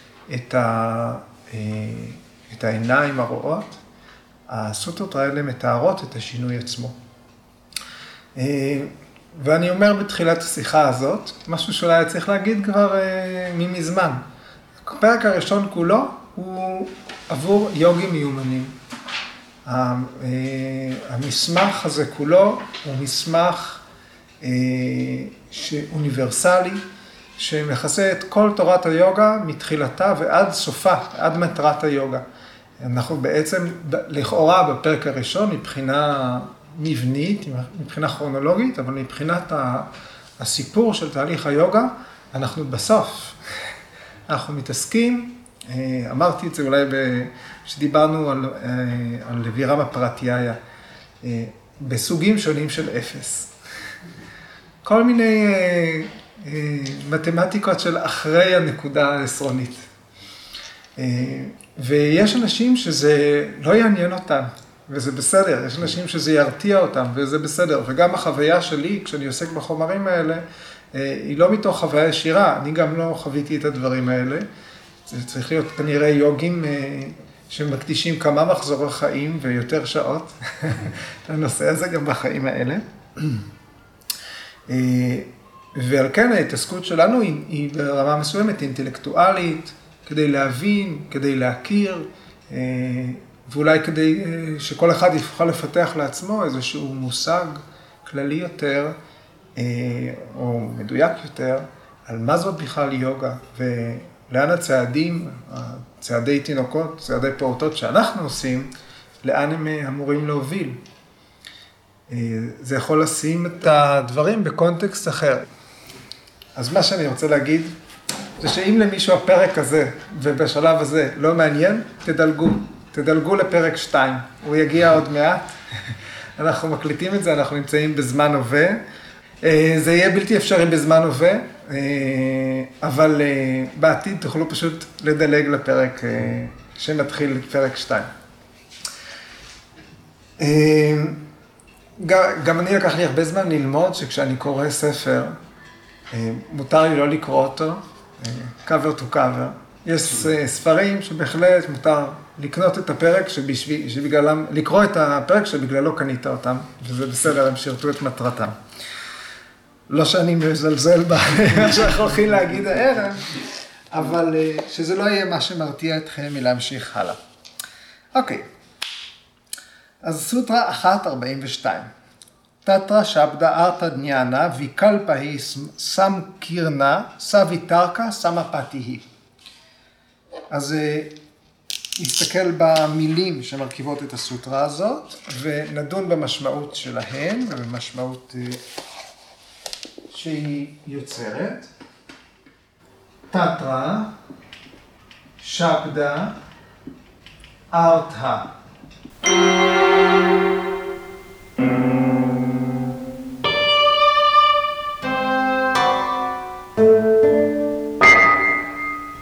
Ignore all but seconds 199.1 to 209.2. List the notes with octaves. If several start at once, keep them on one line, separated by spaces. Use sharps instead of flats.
F#3 F4 G4 C7 G7
C3 B3 C4
D5
G#3 C4 C5
F#4 D5 B5 C#6
A3
D4
D#6 B6 C7